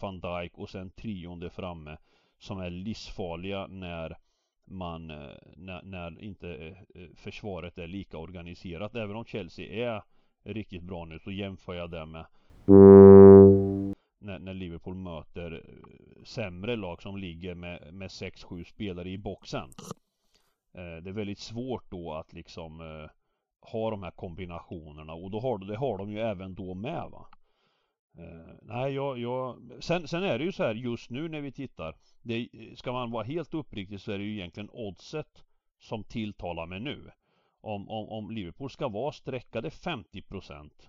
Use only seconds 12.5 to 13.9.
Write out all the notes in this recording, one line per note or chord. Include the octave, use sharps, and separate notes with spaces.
G2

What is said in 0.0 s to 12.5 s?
van Dijk och sen trion där framme som är livsfarliga när man, eh, när, när inte eh, försvaret är lika organiserat. Även om Chelsea är riktigt bra nu så jämför jag det med